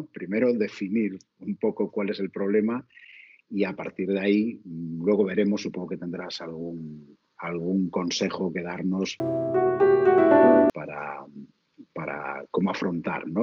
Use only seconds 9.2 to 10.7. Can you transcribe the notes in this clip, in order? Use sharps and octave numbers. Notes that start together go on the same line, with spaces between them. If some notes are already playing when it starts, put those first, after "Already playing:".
Already playing: C3 E4 F#4 G4
F#4
G4
F#4
E4
D4
B3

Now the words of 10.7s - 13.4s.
para, para cómo afrontar